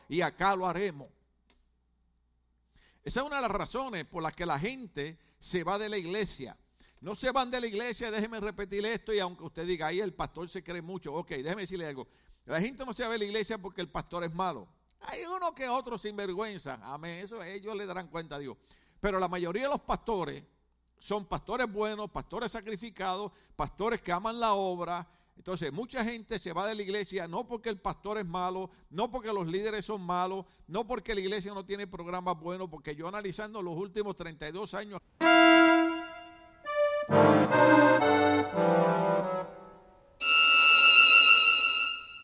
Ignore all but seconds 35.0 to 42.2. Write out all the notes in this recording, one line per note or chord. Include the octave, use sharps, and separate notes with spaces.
E4 F5
D5
G#2 D3 D#3 F3 G3 A3
B2 D4 D#4 C5
G2 D4 A4 F#5
E3 F3 G3
F#3
E6 F6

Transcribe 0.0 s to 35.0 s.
y acá lo haremos. Esa es una de las razones por las que la gente se va de la iglesia. No se van de la iglesia, déjeme repetir esto y aunque usted diga, ahí el pastor se cree mucho, ok, déjeme decirle algo. La gente no se va de la iglesia porque el pastor es malo. Hay uno que otro sinvergüenza, amén, eso ellos le darán cuenta a Dios. Pero la mayoría de los pastores son pastores buenos, pastores sacrificados, pastores que aman la obra, entonces, mucha gente se va de la iglesia no porque el pastor es malo, no porque los líderes son malos, no porque la iglesia no tiene programas buenos, porque yo analizando los últimos 32 años